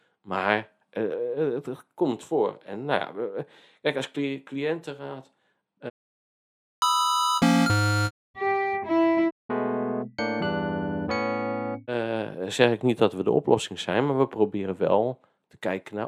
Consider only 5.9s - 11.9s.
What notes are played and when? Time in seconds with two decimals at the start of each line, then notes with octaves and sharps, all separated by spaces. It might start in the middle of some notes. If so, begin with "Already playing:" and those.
6.82 B5 D#6 E6
7.42 F3 A#3 C#4
7.66 G#2 F6
8.38 G4
8.86 E4
9.49 B2 G#3 A3 B3
10.18 A2 A#3 D4 G6 C#7
10.40 E2 G2 D4 F#6
11.08 A2 B3 C#4 C#7